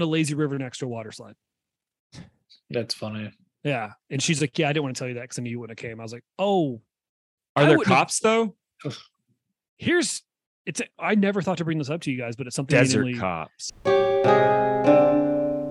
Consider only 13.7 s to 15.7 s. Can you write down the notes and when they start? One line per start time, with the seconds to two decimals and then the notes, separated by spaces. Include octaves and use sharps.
13.85 G4 C#5
14.24 C3 G#3 G#4
14.84 D3 C4